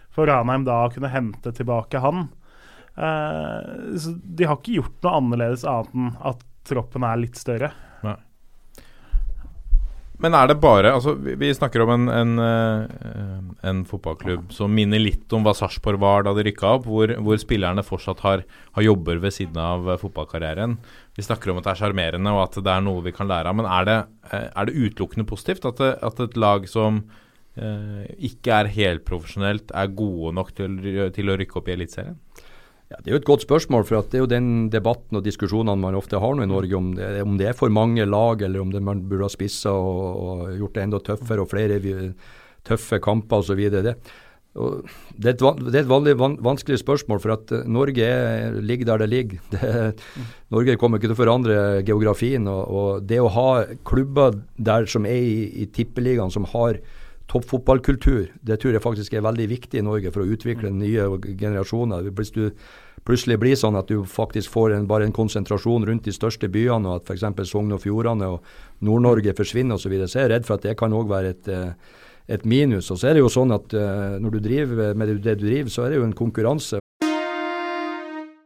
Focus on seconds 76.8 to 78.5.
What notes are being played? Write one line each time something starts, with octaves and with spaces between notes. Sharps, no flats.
D#4 F4